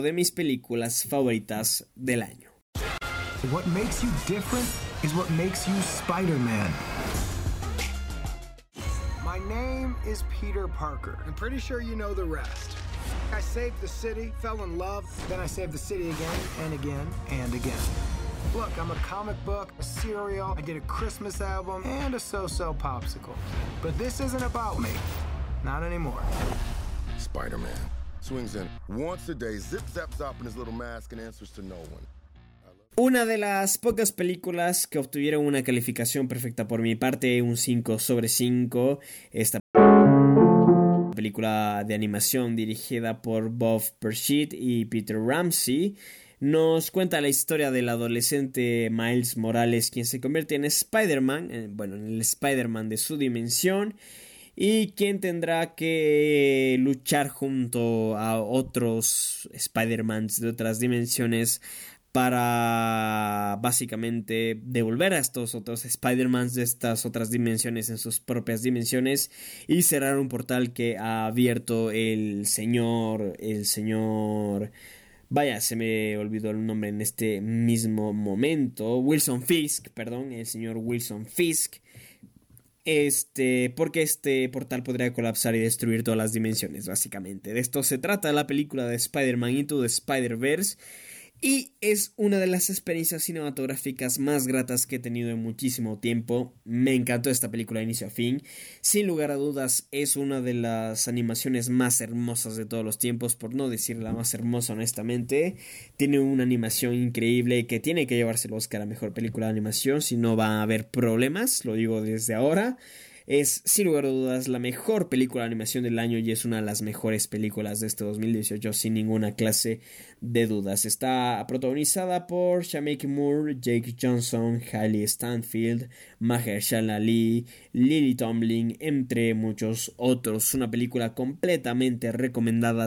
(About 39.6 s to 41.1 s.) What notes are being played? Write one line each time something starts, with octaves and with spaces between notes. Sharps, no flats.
G#3 C#4 F#4 A4
C#3
F3 A3
F3